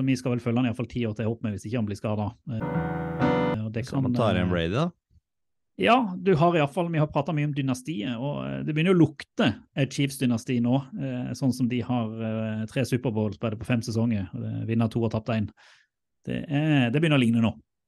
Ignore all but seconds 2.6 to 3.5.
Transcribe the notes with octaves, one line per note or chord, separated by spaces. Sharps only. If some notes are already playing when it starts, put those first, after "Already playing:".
Already playing: E2 C#3 F#3 B3 D4
E2
C#3 F#3 B3 D4